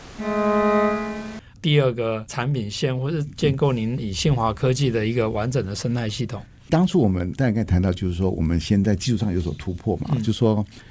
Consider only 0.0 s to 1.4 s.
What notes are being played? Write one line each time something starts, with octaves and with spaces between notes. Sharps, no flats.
G#3 A3